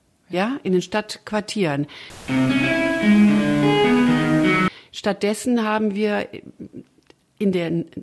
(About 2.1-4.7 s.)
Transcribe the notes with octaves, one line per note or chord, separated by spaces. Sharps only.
C3
C#4
E4
G#3
D3
G#4
B3
D#3
F#3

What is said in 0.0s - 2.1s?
Ja, in den Stadtquartieren.